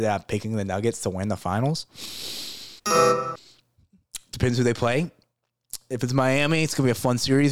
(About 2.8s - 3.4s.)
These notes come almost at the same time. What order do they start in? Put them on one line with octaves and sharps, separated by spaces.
G#3 E3 C3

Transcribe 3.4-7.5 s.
Depends who they play. If it's Miami, it's going to be a fun series.